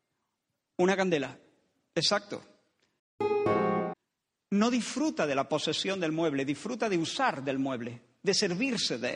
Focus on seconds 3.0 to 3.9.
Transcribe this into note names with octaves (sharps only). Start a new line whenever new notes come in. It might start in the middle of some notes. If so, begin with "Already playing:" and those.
G#4
F3 G3 G#3 C4 F#4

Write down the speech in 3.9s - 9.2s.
No disfruta de la posesión del mueble, disfruta de usar del mueble de servirse de